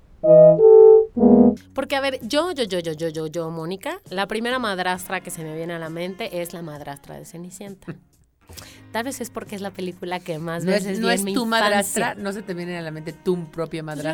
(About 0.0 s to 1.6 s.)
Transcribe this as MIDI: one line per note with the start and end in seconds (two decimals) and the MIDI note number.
0.25 0.51 52
0.25 0.51 75
0.60 0.99 67
0.60 0.99 69
1.17 1.47 40
1.17 1.47 56
1.17 1.47 58
1.17 1.47 59